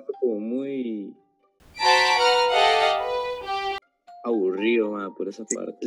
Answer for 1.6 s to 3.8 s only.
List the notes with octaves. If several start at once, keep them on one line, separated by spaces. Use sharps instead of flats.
F#4 C5 A5 A#5 B6 D7
B4 F#5 A#5 F6
G4 A4 D#5 F5 F#5
B4
G4